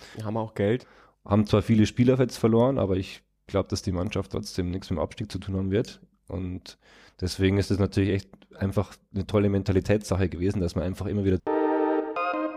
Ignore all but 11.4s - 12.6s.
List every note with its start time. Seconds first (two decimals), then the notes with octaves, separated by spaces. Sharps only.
11.47 D#4 G4 A4 A#4
12.16 C5 F5 D#6
12.34 D#4 C5